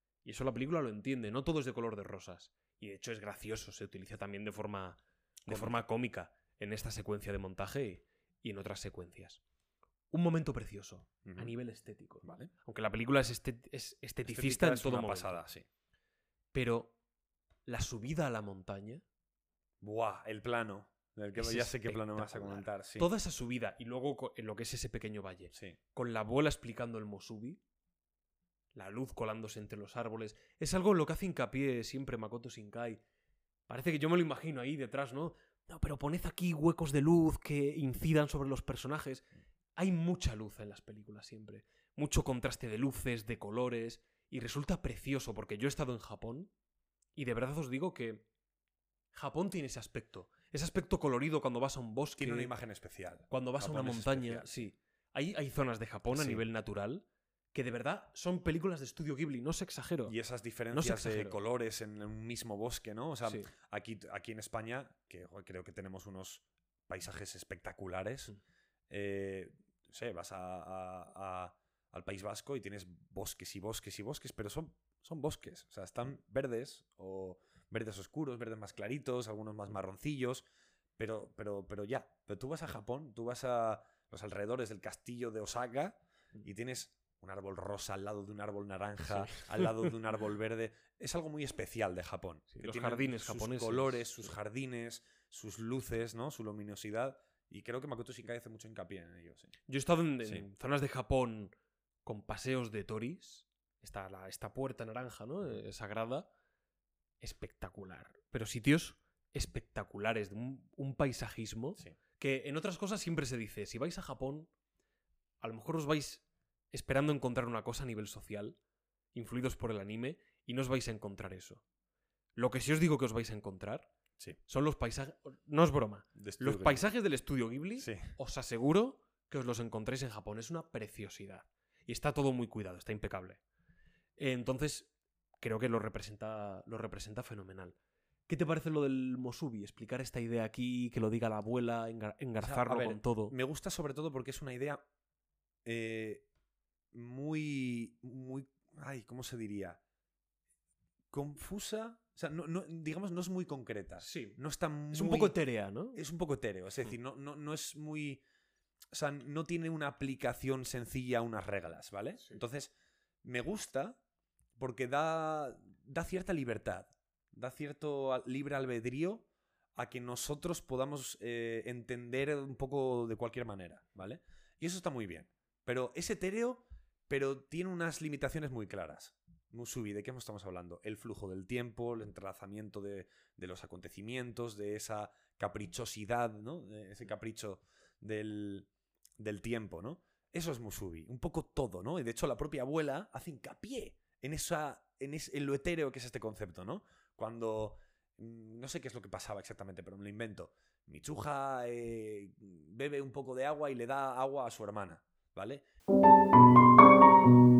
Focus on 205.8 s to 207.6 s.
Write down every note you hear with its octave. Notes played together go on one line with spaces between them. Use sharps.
G3 C4
A5
B2 B5
C6
G3 C4 C#6
A#5
B2